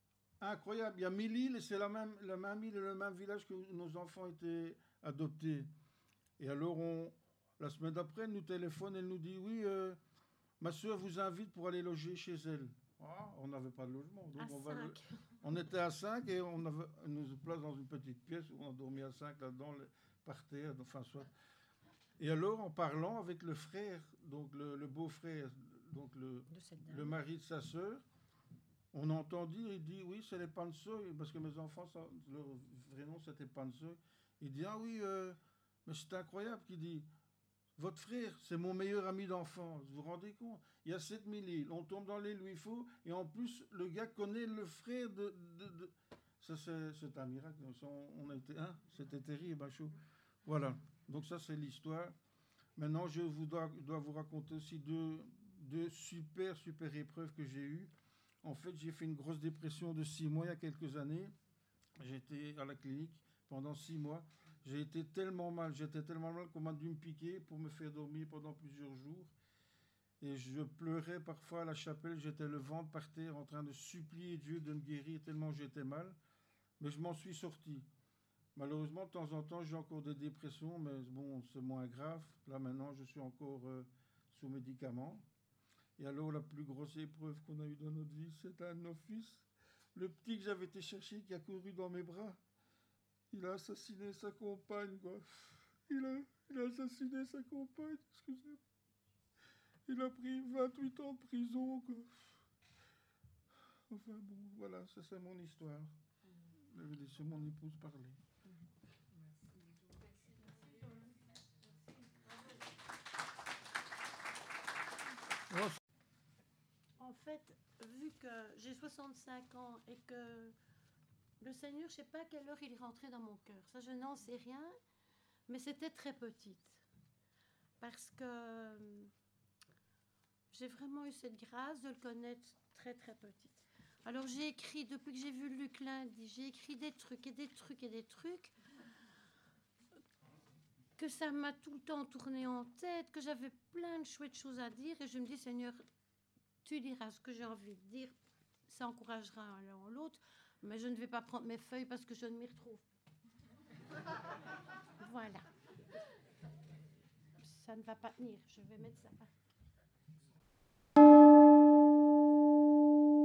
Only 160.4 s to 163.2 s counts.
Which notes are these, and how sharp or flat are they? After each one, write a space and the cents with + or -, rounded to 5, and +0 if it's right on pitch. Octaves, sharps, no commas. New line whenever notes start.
D4 +15 D5 +25 A5 -30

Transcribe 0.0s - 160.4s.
Incroyable. Il y a mille îles c'est la même, la même île et le même village que nos enfants étaient adoptés. Et alors, on, la semaine d'après, elle nous téléphone, elle nous dit Oui, euh, ma soeur vous invite pour aller loger chez elle. Ah, on n'avait pas de logement. Donc on, on, était à 5 et on, avait, nous place dans une petite pièce où on dormait à 5 là-dedans, par terre, enfin soit. Et alors, en parlant avec le frère, donc le, beau-frère, donc le, le mari de sa sœur, on entend dire, il dit, oui, c'est les Pansoy, parce que mes enfants, leur vrai nom, c'était Pansoy. Il dit, ah oui, euh, mais c'est incroyable, qu'il dit, votre frère, c'est mon meilleur ami d'enfance, vous vous rendez compte? Il y a 7000 îles, on tombe dans où il faut, et en plus, le gars connaît le frère de... Ça, c'est un miracle. On, été, hein, C'était terrible, chaud. Voilà, donc ça, c'est l'histoire. Maintenant, je dois, vous raconter aussi deux, deux super, super épreuves que j'ai eues. En fait, j'ai fait une grosse dépression de six mois il y a quelques années. J'étais à la clinique pendant six mois. J'ai été tellement mal, j'étais tellement mal qu'on m'a dû me piquer pour me faire dormir pendant plusieurs jours. Et je pleurais parfois à la chapelle, j'étais le ventre par terre en train de supplier Dieu de me guérir tellement j'étais mal. Mais je m'en suis sorti. Malheureusement, de temps en temps, j'ai encore des dépressions, mais bon, c'est moins grave. Là, maintenant, je suis encore euh, sous médicaments. Et alors, la plus grosse épreuve qu'on a eue dans notre vie, c'est un fils, le petit que j'avais été chercher, qui a couru dans mes bras. Il a assassiné sa compagne, quoi. Il a, il a assassiné sa compagne, excusez-moi. Il a pris 28 ans de prison, quoi. Enfin bon, voilà, ça c'est mon histoire. Je vais laisser mon épouse parler. en fait, vu que j'ai 65 ans et que le Seigneur, je ne sais pas à quelle heure il est rentré dans mon cœur. Ça, je n'en sais rien, mais c'était très petite. Parce que euh, j'ai vraiment eu cette grâce de le connaître très, très petite. Alors j'ai écrit, depuis que j'ai vu Luc lundi, j'ai écrit des trucs et des trucs et des trucs que ça m'a tout le temps tourné en tête, que j'avais plein de chouettes choses à dire et je me dis Seigneur, tu diras ce que j'ai envie de dire, ça encouragera l'un l'autre, mais je ne vais pas prendre mes feuilles parce que je ne m'y retrouve. voilà. Ça ne va pas tenir, je vais mettre ça.